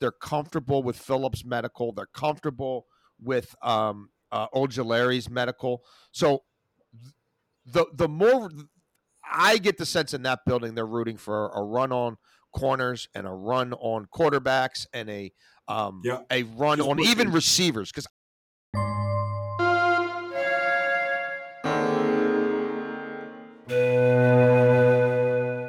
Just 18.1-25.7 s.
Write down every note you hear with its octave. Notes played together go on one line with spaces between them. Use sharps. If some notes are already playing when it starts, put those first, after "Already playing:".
G#2 D5 C6
F4
C#5 F5
D3 D#3 A#3 C4 C#4 D#4 G#4
B2 B4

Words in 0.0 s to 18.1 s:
they're comfortable with Phillips Medical. They're comfortable with um, uh, Ojulari's medical. So the the more I get the sense in that building, they're rooting for a run on corners and a run on quarterbacks and a um, yeah. a run Just on even receivers because